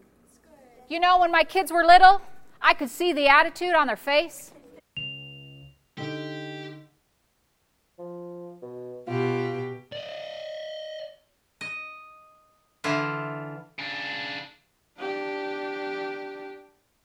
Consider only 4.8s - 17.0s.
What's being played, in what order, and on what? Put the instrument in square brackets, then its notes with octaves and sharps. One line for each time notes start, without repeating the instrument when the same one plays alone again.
[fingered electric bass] C#2 [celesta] F7
[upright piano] D3 D#4 [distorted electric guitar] G4
[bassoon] F3
B2
[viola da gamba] B2 G4 [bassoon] F4
[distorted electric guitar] D5 D#5
[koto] D#5
D3 E3 E4 F4
[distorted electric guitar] C#3 D4
[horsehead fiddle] D4 G4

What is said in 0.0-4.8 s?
You know, when my kids were little, I could see the attitude on their face.